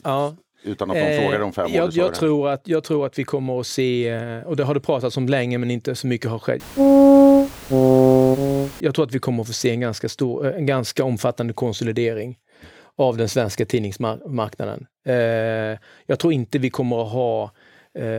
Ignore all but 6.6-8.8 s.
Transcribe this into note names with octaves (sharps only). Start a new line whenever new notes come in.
C#4
C3
C#3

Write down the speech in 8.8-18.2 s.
Jag tror att vi kommer att få se en ganska, stor, eh, en ganska omfattande konsolidering av den svenska tidningsmarknaden. Jag tror inte vi kommer att ha